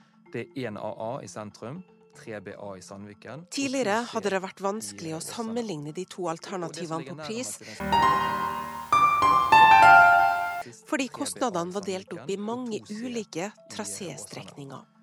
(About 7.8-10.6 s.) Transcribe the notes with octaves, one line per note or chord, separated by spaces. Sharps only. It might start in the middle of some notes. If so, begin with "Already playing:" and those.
Already playing: D#2 G3
A#5
C6
D6
C6
A5
G5
F5